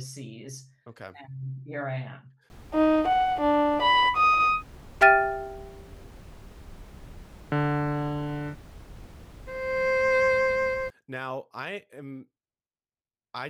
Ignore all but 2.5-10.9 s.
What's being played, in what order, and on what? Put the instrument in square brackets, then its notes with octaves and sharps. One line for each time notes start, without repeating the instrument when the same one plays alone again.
[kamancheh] D#4
F#5
D4
B5
D#6
[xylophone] G4 E5 G5 F6 A6 D#7
[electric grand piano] D3
[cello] C5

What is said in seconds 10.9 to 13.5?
Now I am I